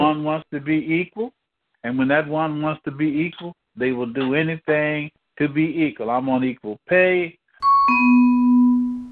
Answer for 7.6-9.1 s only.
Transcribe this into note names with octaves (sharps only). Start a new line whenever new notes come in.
C#6
B3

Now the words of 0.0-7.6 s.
one wants to be equal, and when that one wants to be equal, they will do anything to be equal. I'm on equal pay.